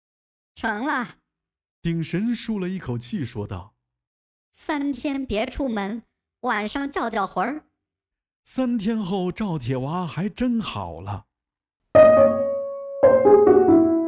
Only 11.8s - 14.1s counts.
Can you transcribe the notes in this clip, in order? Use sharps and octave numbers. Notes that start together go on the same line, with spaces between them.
D#5
C#5
C5
G#4
F#4
E4